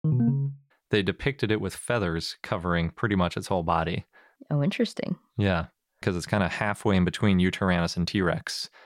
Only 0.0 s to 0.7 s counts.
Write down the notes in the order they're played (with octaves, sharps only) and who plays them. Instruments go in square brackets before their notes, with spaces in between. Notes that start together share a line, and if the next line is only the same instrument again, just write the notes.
[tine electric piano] D#3
B2
A#3
C#3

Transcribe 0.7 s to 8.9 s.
they depicted it with feathers covering pretty much its whole body. Oh, interesting. Yeah, because it's kind of halfway in between Yutyrannus and T Rex.